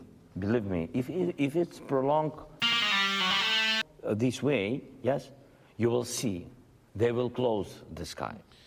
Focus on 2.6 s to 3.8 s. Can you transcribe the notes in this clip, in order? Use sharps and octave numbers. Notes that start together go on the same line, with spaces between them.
A#3
A#3
G#3
G3
F#3
G3
A3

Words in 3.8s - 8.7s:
uh, this way, yes, you will see they will close the sky.